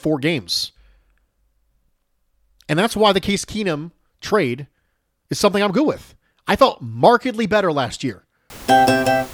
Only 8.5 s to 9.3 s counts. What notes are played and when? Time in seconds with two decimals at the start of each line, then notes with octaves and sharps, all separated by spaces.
8.68 C3 E5 G5
8.87 C3 E5 G5
9.05 C3 E5 G5